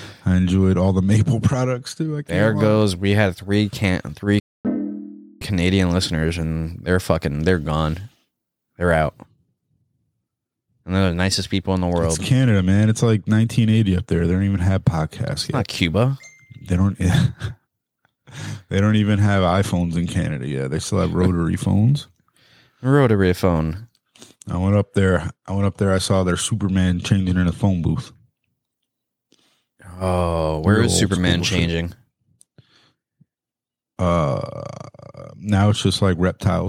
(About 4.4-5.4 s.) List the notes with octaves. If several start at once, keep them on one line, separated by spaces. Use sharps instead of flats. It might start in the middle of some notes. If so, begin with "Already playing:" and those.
G#3 B3 D4 E4